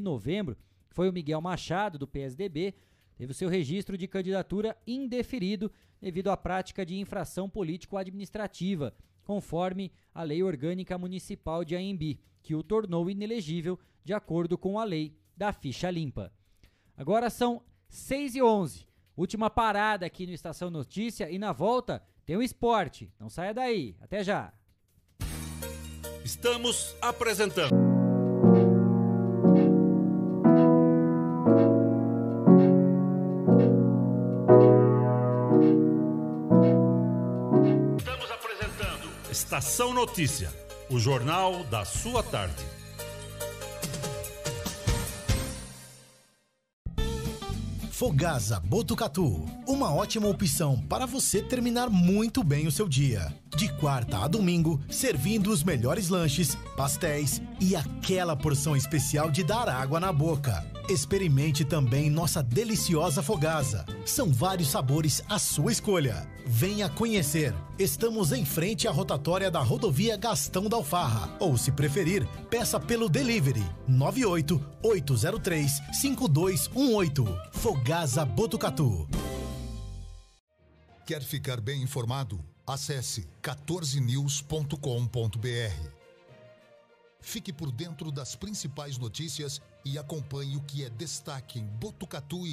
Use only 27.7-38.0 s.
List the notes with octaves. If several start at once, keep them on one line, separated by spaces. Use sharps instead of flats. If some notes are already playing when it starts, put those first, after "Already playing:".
Already playing: B2 F#3 A#3 C#4
A#2 F#3 A#3
D#3 F#3 A#3 C#4
E3 B3 E4
A#2 A#3 C#4 E4
C#3 F#3 C#4 F#4
B2 F#3 A#3 C#4
B2 G#3 B3 D#4 F#4
D#3 A#3 D#4 F#4
B2 F#3 B3 E4
C#3 G#3 D#4 F#4